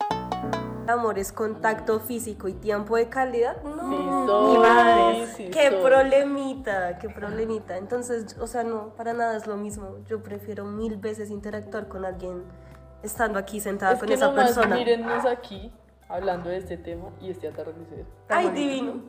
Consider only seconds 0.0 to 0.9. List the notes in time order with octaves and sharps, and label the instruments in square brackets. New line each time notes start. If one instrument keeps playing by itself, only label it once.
[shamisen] G#4
[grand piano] B1 [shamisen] A4
[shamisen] F#4
[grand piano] B2 A3 C#4
[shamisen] E4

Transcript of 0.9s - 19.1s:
amor es contacto físico y tiempo de calidad, no, mi madre, qué problemita, qué problemita. Entonces, o sea, no, para nada es lo mismo. Yo prefiero mil veces interactuar con alguien estando aquí sentada con esa persona. Mírennos aquí hablando de este tema y este atardecer. Ay, divino.